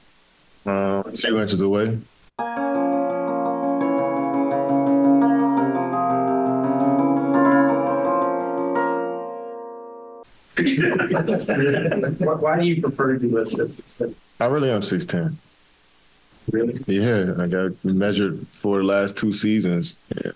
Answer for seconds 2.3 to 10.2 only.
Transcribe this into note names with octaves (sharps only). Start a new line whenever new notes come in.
A#3 G#5
C#4
F3
C#4
F3
A#3
A#3
C#4
E3 C#5
C#3
C#3
C#3
C#3
C#3
C#3
C#3
A#3
A#3
C3 A#4
F3
F3 G#4
C3
C3
C3
C#3
C#3
E3
C#4
A#3 F4
E4
C#3 F4
E3 A#4
C#4 C5
F3 C5
F3
C#4
F3
A#3 A#4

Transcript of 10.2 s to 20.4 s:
why, why do you prefer to be listed at 6'10? I really am six ten. Really? Yeah, I got measured for the last two seasons. Yeah,